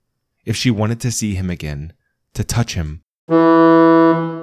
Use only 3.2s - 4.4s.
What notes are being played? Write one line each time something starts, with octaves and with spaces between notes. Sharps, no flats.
E3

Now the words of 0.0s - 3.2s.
If she wanted to see him again, to touch him,